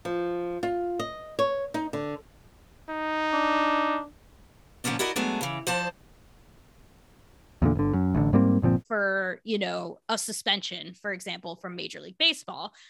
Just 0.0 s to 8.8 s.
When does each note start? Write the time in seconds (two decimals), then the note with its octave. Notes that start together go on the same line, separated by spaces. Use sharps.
0.05 F3
0.63 F4
0.99 D#5
1.39 C#5
1.74 D#4
1.93 D3
2.89 D#4
3.33 D4
4.84 A#2 D3 F3 C#4 D4
4.99 E4 F#4 A#4 D5 D#5
5.16 F#3 G#3 A3 B3 D4
5.41 C#3 E3
5.67 F3 C5 D5 A5
7.62 E2 A#2 D3
7.75 G1 D3
7.93 F#2
8.15 A1 D3
8.33 G#2 G3 A#3 C4
8.62 G1 A#2 F3 C4